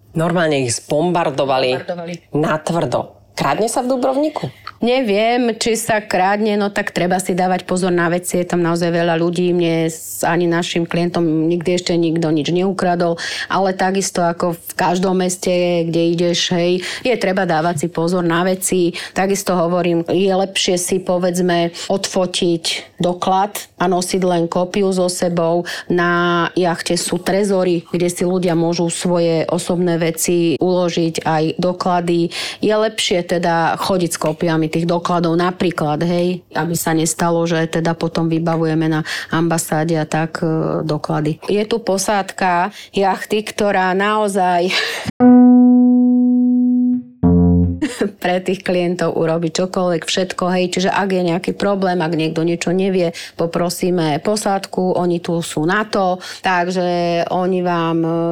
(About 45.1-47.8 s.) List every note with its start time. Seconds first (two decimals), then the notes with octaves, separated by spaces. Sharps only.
45.20 B3
47.23 F2